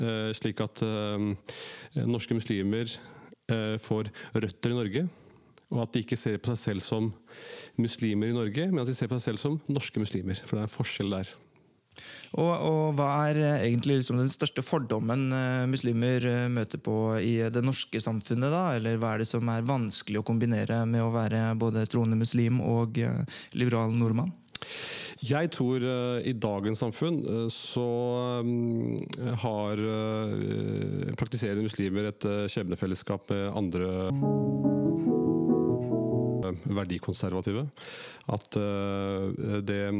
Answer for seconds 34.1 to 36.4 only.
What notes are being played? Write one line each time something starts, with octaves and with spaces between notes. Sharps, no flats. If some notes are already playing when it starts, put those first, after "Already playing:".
Already playing: C#3
G#3 D4 G#4
C#3
G#3 D4 G#4
E3
B3 F#4 A4
E3
B3 F#4 A4
B2
A3 E4 A4
B2